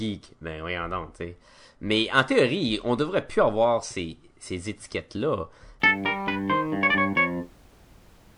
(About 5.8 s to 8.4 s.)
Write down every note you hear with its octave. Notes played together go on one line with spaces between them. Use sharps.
G2 A4
G3 A#4
G2 B4
D#3 C5
G2
C#5
D5
G2 C#5
F2 C#5